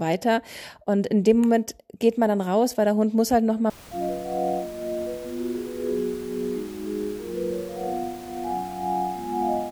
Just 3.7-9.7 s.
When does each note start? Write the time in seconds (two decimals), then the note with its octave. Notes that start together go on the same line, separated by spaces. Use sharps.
3.91 F#3 C#4 F4 F5
4.00 D#5
4.08 B4
4.16 F5
4.24 F#5
4.57 A#3 F4 D#5
5.06 B4
5.22 B3 F4
5.39 F#4
5.55 G#4
5.66 B4
5.77 G#4
5.88 F#3 B3 F#4 G#4
6.04 F#4
6.14 G#4
6.22 F#4
6.54 G#3 D#4 F#4
6.81 F#4
6.86 G#4
7.02 G#4
7.19 F#3 A#3 F4 A#4
7.35 B4
7.51 C#5
7.68 F5
7.76 F#5
7.83 B3 F4 F5
8.44 G#5
8.49 F#3 C#4 F4 F#5
8.67 F5
8.83 G#5
8.99 F#5
9.14 G#3 B3 F4 G#5
9.32 F#5
9.41 F5
9.47 D#5